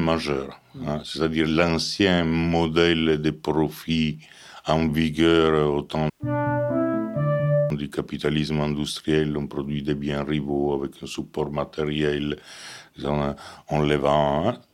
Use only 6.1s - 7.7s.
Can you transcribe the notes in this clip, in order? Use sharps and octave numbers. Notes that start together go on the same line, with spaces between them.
B2 D4
B2
C4 E4
A3
D3 D5
D3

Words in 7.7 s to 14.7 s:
du capitalisme industriel, on produit des biens rivaux avec un support matériel, on les vend, hein,